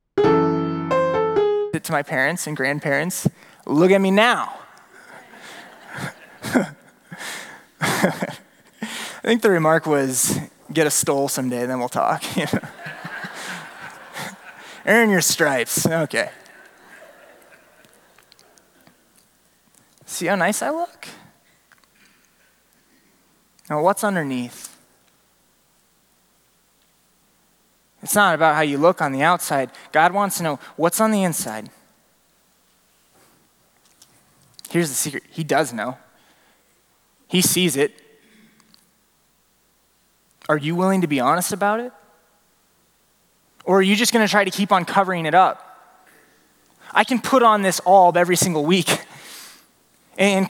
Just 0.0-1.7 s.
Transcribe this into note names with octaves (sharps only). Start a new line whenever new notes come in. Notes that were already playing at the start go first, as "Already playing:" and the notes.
G#4
F#2 E3 A4
C5
A4
G#4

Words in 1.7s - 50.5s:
it to my parents and grandparents. Look at me now. I think the remark was, get a stole someday, then we'll talk. Earn your stripes. Okay. See how nice I look? Now, what's underneath? It's not about how you look on the outside. God wants to know what's on the inside. Here's the secret He does know, He sees it. Are you willing to be honest about it? Or are you just going to try to keep on covering it up? I can put on this alb every single week and